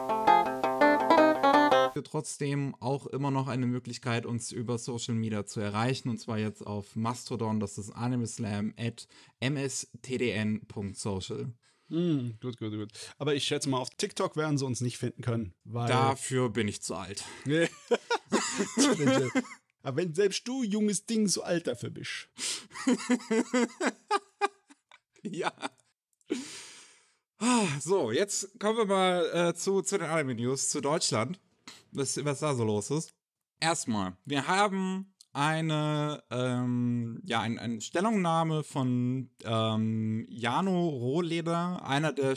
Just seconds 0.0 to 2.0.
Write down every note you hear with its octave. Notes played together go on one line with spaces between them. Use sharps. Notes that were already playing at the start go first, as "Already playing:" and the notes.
Already playing: C3
A3
F3 G#4
C3
C3
A3 D4
C3
E4
C3 D#4
C3
C#4
C3 D4
C3 C4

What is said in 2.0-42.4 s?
ihr trotzdem auch immer noch eine Möglichkeit, uns über Social Media zu erreichen. Und zwar jetzt auf Mastodon, das ist animeslam at mstdn.social. Mm, gut, gut, gut. Aber ich schätze mal, auf TikTok werden sie uns nicht finden können. Weil Dafür bin ich zu alt. Aber wenn selbst du, junges Ding, so alt dafür bist. ja. So, jetzt kommen wir mal äh, zu, zu den Anime-News, zu Deutschland. Was, was da so los ist. Erstmal, wir haben eine, ähm, ja, ein, eine Stellungnahme von ähm, Jano Rohleder, einer der